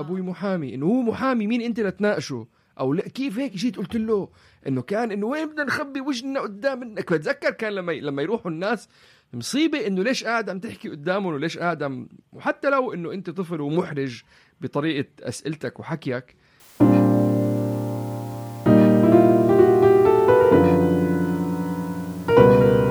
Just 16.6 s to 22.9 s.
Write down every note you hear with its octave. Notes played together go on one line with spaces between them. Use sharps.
A#2 G3 C4 D4
A#2 G3 A#3 D#4
E4
F4
G4
F#4
G4
A4
B4
A#4
F#2 D3 F3 B4
A#4
C#2 B2 G3 B3 B4
A#4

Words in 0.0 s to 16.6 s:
أبوي محامي إنه هو محامي مين أنت لتناقشه أو لا كيف هيك جيت قلت له إنه كان إنه وين بدنا نخبي وجهنا قدام منك؟ بتذكر كان لما لما يروحوا الناس مصيبة إنه ليش قاعد عم تحكي قدامهم وليش قاعد عم وحتى لو إنه أنت طفل ومحرج بطريقة أسئلتك وحكيك